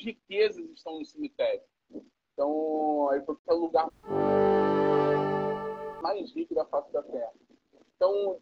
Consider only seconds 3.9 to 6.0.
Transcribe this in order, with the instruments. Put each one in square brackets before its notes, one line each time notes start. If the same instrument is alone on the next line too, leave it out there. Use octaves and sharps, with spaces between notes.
[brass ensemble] G1 G3 [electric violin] A4 D5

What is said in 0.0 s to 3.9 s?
riquezas estão no cemitério. Então, é o lugar